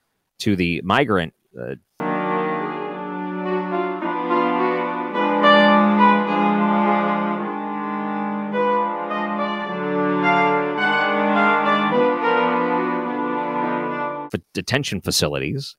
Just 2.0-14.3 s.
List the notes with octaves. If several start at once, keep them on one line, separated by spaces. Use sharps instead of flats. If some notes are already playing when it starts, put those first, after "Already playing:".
Already playing: D#3 F#3 A#3 D4
G#4
F#3 D4
F#4
F4
F3 B3 D4 D#4
F4
F#4
F3 G#3 D4 B4
D5
B4
F3 G#3 D4 G#4
G#4
D#3 G#3 D4
F3 G#3 D4 B4
D#5
D5
D3 F#3 D4
F5
D#3 G#3 D4 F#5
F5
D5
F3 B3 D4 B4
A#4
F#4
D3 F3 B3 D4
D#4
D4